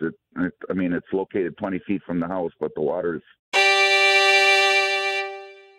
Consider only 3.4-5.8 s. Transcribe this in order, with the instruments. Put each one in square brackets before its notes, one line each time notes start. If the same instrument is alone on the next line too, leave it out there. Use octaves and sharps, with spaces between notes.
[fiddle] G4 D5